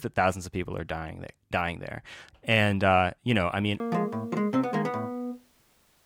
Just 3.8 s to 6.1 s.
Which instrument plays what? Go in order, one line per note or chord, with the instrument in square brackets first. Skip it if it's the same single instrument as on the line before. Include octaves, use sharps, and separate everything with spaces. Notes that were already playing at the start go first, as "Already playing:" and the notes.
Already playing: [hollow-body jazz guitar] A#3
F3 G#3
A2
F3
G#3
C3 C4
B3
D#3 G#3 A#3
B3
A2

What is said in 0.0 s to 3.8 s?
that thousands of people are dying there? Dying there, and uh, you know, I mean,